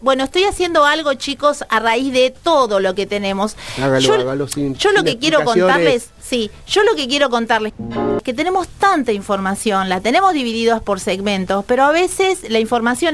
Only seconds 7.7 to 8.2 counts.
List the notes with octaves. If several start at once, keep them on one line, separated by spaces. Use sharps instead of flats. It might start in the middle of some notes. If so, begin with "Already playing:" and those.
A#2
F#3 D4 F4 G#4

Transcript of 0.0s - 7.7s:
Bueno, estoy haciendo algo, chicos, a raíz de todo lo que tenemos. Hágalo, yo, hágalo sin- yo lo que quiero contarles Sí, yo lo que quiero contarles